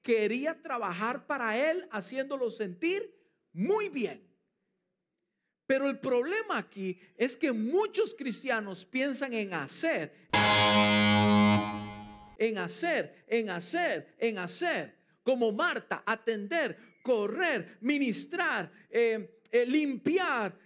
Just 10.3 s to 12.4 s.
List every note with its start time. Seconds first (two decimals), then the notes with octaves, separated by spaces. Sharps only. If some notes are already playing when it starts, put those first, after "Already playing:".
10.34 G#2 G#4